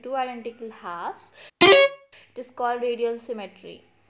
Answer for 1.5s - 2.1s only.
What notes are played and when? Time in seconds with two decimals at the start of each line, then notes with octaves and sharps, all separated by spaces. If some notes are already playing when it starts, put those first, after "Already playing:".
1.62 F4
1.67 G4
1.72 C#5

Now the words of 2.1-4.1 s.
it is called radial symmetry.